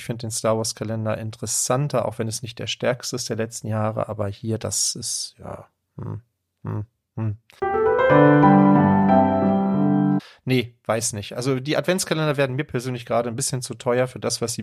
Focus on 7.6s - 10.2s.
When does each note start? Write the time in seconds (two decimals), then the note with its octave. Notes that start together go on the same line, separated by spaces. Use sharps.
7.62 G4
7.74 A4
7.86 B4
7.99 C5
8.10 D3 B4 D5
8.42 G3 G5 B5
8.75 G2 F#5 A5
9.08 C4 E5 G5
9.42 G3
9.74 D3